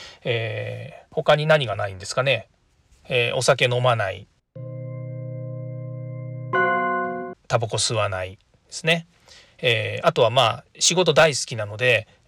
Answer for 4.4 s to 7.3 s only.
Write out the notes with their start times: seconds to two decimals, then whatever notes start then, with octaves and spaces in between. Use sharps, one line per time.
4.56 B2 D#3 C5
6.53 F#3 B3 F#4 C5 F5 C6 F#6